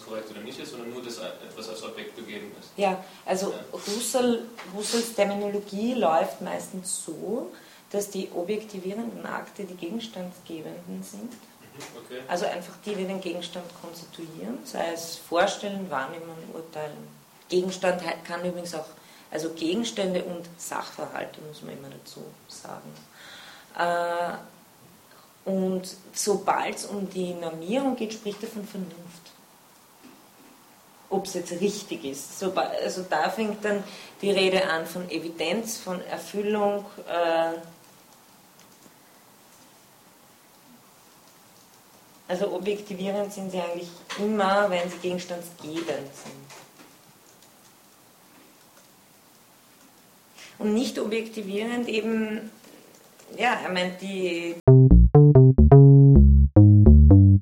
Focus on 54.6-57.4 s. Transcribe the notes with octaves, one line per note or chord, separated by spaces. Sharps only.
C3
A#1
D3
C3
D2
C#3
C#2
G#2
D2
G2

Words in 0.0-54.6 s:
korrekt oder nicht ist, sondern nur, dass etwas als Objekt begeben ist. Ja, also ja. Husserl, Husserls Terminologie läuft meistens so, dass die objektivierenden Akte die gegenstandsgebenden sind. Mhm, okay. Also einfach die, die den Gegenstand konstituieren, sei es Vorstellen, Wahrnehmen, Urteilen. Gegenstand kann übrigens auch, also Gegenstände und Sachverhalte, muss man immer dazu sagen. Äh, und sobald es um die Normierung geht, spricht er von Vernunft. Ob es jetzt richtig ist. Also da fängt dann die Rede an von Evidenz, von Erfüllung. Äh, also objektivierend sind sie eigentlich immer, wenn sie gegenstandsgebend sind. Und nicht objektivierend eben ja, ich meine, die,